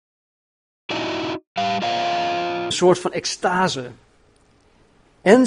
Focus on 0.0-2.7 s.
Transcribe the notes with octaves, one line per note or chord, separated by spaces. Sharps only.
D#4 E4 F#4 D5 D#5
G3 G4 F5
F4 C5 D5 D#5 F5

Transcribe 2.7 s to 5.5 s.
soort van extase. En